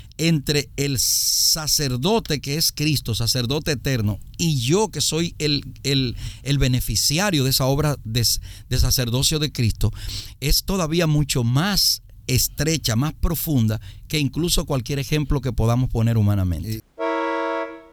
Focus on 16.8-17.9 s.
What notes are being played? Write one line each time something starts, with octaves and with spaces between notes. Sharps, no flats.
E4 A#4 C#5 E5